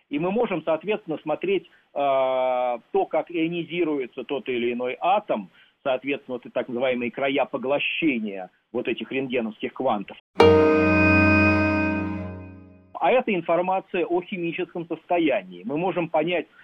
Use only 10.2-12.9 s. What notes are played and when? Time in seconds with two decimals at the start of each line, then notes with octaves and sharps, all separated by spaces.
10.40 F#2 G#3 D#4 A#4